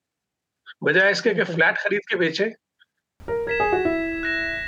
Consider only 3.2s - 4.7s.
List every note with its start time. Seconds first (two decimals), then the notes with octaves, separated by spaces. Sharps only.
3.28 A#4
3.47 A#4 G#6 B6 E7
3.60 G#4
3.72 F#4
3.85 E4
4.23 F#6 A#6 E7